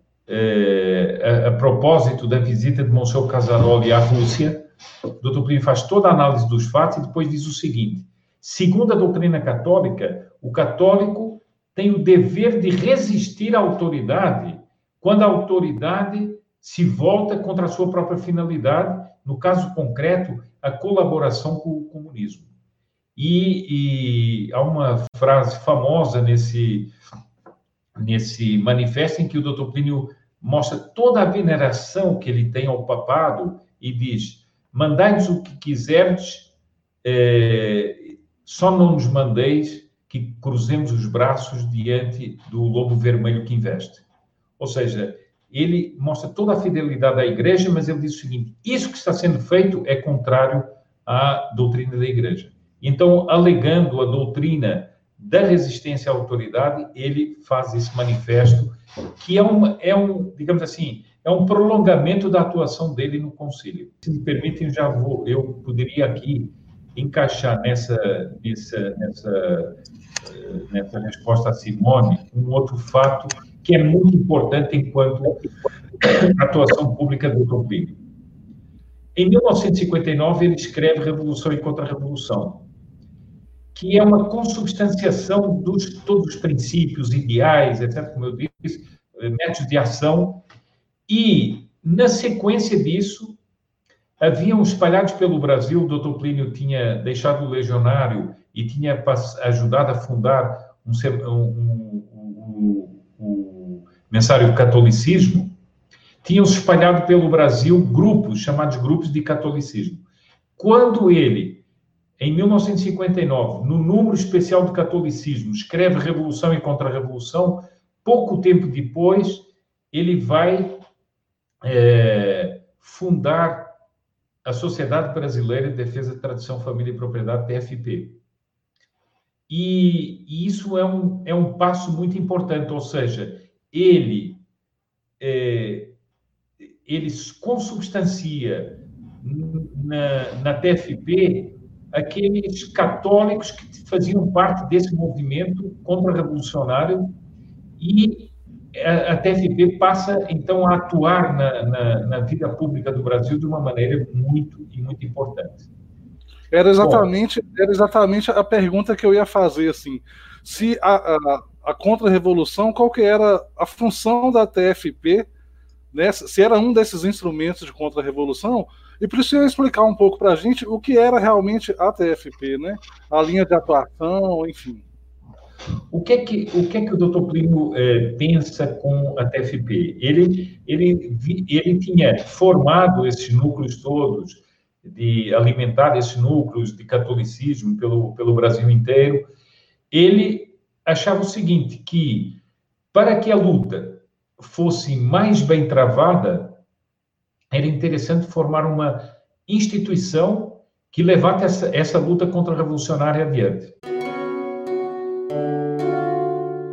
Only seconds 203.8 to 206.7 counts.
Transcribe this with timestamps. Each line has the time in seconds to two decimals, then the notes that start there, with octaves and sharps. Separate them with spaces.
203.83 B3 F#4
204.01 C#4 C#6
204.67 F#4
205.30 D3
205.79 F4 F#4